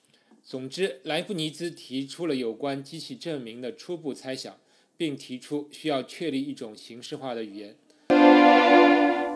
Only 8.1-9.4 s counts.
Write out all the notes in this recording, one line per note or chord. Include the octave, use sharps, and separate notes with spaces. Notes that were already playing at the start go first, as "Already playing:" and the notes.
Already playing: B3 D4 F4 C5